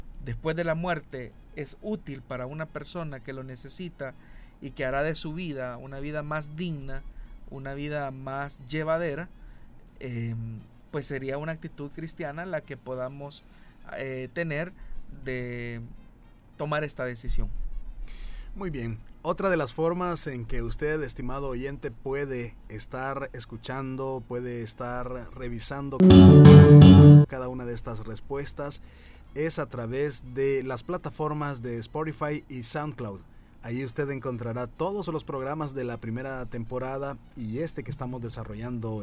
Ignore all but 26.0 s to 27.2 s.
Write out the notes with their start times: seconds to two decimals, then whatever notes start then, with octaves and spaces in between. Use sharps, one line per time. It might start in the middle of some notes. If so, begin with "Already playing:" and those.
Already playing: F#3
26.10 F#2
26.28 D3
26.44 F#2 D3
26.63 D3
26.81 F#2
26.98 D3